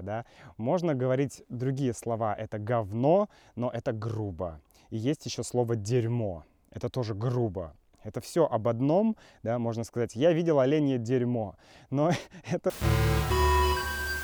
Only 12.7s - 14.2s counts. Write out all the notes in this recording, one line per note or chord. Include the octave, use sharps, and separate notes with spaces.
C#2 A2 D3
D2 F#4 B5
G6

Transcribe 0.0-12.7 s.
да. Можно говорить другие слова. Это говно, но это грубо. И есть еще слово дерьмо это тоже грубо. Это все об одном, да, можно сказать, я видел оленье дерьмо, но это,